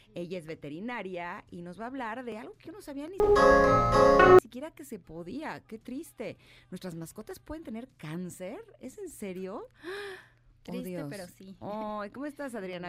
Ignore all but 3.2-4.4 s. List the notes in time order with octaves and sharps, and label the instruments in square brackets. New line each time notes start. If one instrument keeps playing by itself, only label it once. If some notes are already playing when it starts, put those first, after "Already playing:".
Already playing: [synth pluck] G#4
[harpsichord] F3 G#3 C#4
A#2
F3 G#3 C#4
[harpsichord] A#2 [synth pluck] F#4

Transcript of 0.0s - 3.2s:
Ella es veterinaria y nos va a hablar de algo que yo no sabía ni